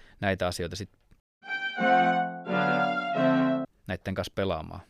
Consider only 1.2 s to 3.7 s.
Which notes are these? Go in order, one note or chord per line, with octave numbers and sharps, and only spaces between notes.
G5
F3 A3 C4 F#5
D3 F#3 B3 D4 F5
D3 F3 A3 C4 E5